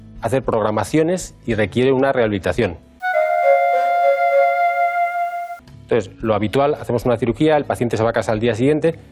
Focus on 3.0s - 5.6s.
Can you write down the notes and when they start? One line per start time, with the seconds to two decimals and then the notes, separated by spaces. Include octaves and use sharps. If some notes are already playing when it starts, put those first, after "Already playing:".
3.03 F#5
3.13 D#5 F5
3.42 C#5
3.72 C5
4.01 C#5
4.30 C#5